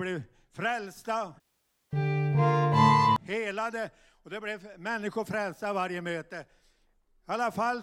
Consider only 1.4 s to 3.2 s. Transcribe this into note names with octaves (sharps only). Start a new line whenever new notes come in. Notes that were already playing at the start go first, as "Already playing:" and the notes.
D3 G4
D3 A#3 F4
A2 A5 B5 C6